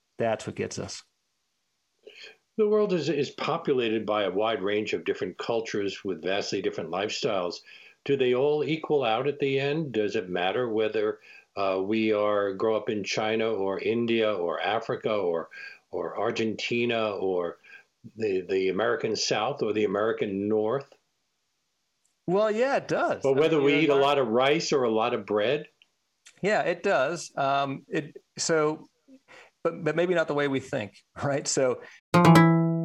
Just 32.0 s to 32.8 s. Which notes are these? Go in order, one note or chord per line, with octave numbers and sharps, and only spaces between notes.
F3
E3
E4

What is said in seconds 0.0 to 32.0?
that's what gets us. The world is, is populated by a wide range of different cultures with vastly different lifestyles. Do they all equal out at the end? Does it matter whether uh, we are grow up in China or India or Africa or or Argentina or the the American South or the American North? Well, yeah, it does. But whether I mean, we eat a lot of rice or a lot of bread? Yeah, it does. Um, it so, but but maybe not the way we think, right? So